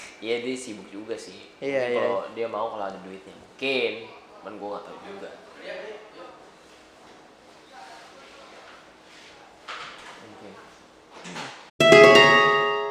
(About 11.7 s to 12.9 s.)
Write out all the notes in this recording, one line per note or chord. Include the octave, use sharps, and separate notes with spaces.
E5
G#4
C#5
A#5